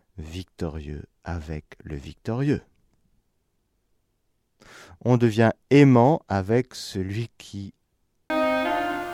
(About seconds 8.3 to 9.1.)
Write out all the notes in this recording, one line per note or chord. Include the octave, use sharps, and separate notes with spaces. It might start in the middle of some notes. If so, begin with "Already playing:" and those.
Already playing: C4 D#4
D4 F4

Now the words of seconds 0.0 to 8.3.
victorieux avec le victorieux. On devient aimant avec celui qui